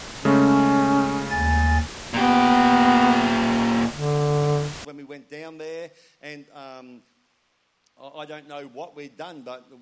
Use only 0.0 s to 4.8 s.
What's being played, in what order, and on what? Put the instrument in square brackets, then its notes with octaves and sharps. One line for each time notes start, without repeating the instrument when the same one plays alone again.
[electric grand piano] C#3 G#3 A3 [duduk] C#4
[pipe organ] D#2 G#5 A6
[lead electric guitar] A#2 G4 [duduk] B3
[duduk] D3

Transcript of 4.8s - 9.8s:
when we went down there and um, I don't know what we'd done, but